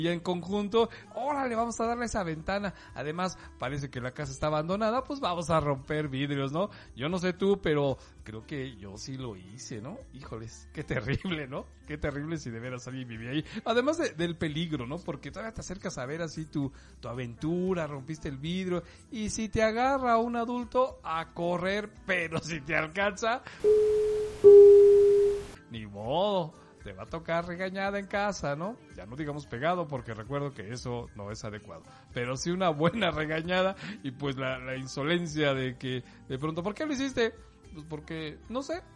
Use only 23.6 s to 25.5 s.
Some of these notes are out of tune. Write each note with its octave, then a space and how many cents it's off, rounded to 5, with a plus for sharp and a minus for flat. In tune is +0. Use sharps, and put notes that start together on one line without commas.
G#4 +40
G#4 -45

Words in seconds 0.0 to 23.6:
ya en conjunto, órale, vamos a darle esa ventana. Además, parece que la casa está abandonada, pues vamos a romper vidrios, ¿no? Yo no sé tú, pero creo que yo sí lo hice, ¿no? Híjoles, qué terrible, ¿no? Qué terrible si de veras alguien vivía ahí. Además de- del peligro, ¿no? Porque todavía te acercas a ver así tu, tu aventura, rompiste el vidrio, y si te agarra un adulto, a correr, pero si te alcanza,